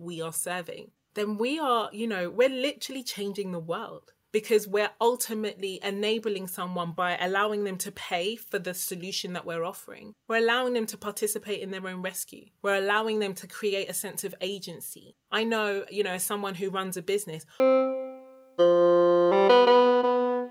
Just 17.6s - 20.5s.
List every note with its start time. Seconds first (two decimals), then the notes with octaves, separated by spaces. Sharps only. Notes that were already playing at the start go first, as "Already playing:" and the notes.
Already playing: C4
18.59 F3
19.32 G3
19.49 B3
19.67 B3
20.03 B3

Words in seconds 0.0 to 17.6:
we are serving, then we are, you know, we're literally changing the world because we're ultimately enabling someone by allowing them to pay for the solution that we're offering. We're allowing them to participate in their own rescue. We're allowing them to create a sense of agency. I know, you know, as someone who runs a business,